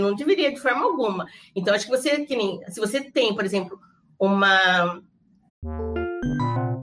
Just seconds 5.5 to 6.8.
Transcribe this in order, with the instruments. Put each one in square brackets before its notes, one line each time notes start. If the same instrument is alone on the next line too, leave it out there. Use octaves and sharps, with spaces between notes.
[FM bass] D#2
[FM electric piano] A4
[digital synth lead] F4
[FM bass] F1 [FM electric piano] D3 B3 [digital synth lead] G6
[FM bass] A#2 [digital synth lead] B5
[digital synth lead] C3 [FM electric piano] F#5